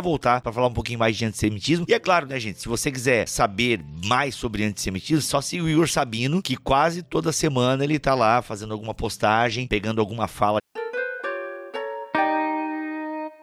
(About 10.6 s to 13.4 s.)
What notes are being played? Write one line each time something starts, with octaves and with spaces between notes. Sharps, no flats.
A4 A#4
B4 C5
F4 G4 C#5
A4 C#5 A#5
D#4 G4 D5 G5